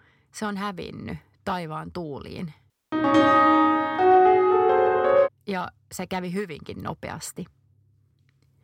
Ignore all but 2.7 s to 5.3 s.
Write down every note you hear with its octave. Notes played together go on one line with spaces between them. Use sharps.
D#4
C#4
D#4
F#4
G#4
A4
C5
C5
C#5